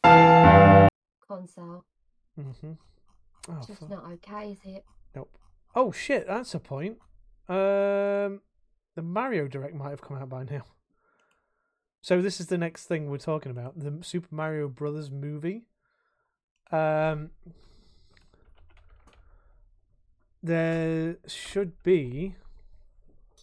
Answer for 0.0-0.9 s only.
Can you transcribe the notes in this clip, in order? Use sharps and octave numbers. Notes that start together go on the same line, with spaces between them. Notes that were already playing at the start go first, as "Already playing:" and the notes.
E3 F5 A5
G2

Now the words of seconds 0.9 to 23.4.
console. Mm-hmm. Oh, Just fuck. not okay, is it? Nope. Oh shit, that's a point. Um, the Mario Direct might have come out by now. So this is the next thing we're talking about: the Super Mario Brothers movie. Um, there should be.